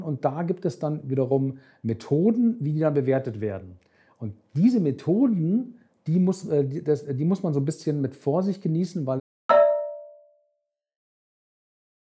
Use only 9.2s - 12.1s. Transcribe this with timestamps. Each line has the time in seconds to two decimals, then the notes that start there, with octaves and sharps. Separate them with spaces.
9.49 D5 E5 A#5 E6